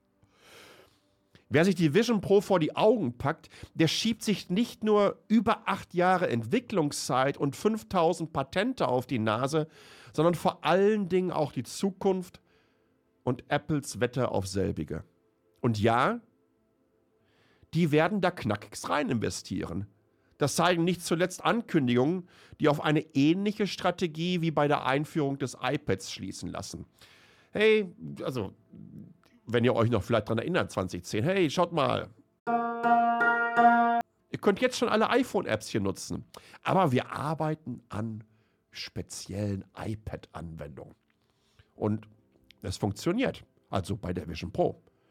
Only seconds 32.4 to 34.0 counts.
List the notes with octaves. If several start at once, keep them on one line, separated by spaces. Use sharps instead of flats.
A#3
A#3
A#4
A#3